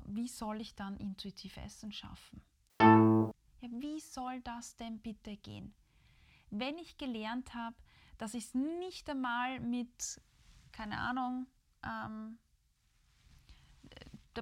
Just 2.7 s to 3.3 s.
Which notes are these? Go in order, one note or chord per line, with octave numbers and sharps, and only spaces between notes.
A2 A4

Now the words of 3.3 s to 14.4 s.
Ja, wie soll das denn bitte gehen? Wenn ich gelernt habe, dass ich es nicht einmal mit, keine Ahnung, ähm, der